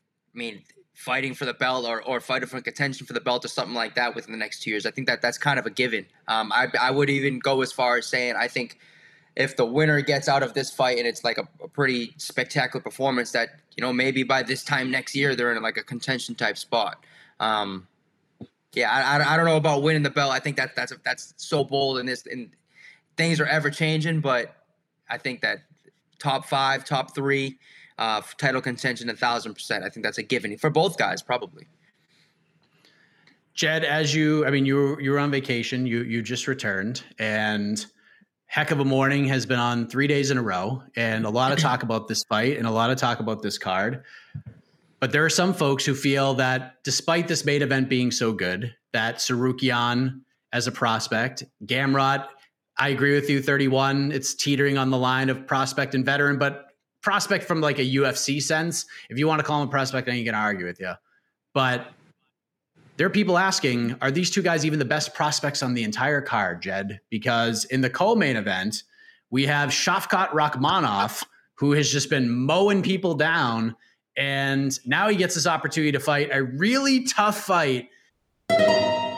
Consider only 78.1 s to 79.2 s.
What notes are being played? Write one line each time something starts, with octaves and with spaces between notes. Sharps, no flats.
E5
D#5
A#5